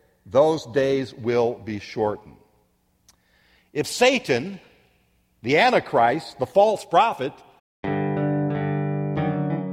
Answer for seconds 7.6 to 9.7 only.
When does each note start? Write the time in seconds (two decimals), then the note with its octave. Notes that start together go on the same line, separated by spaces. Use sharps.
7.84 G2 D3
8.17 D3
8.50 G2 D3
9.16 F#2 D3 D#3
9.50 E3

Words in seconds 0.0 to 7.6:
those days will be shortened. If Satan, the Antichrist, the false prophet,